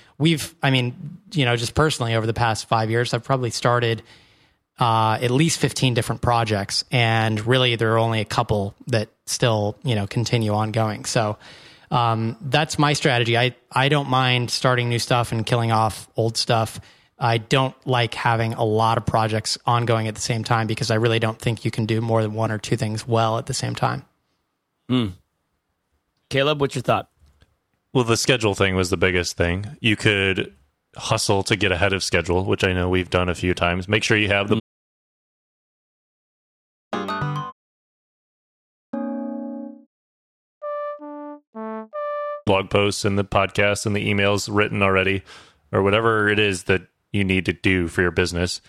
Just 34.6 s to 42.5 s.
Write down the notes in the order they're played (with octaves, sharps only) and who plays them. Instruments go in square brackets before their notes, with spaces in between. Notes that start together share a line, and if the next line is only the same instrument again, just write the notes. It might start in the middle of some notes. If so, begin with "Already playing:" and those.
[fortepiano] G2 [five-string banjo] F4 G#4
[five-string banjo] A3 [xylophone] D#6 F#6
[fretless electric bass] D3 [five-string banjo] B3
[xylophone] C6
[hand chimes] A#3 C4 D4 C#5 G#5
[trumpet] D5
D4
A3
D5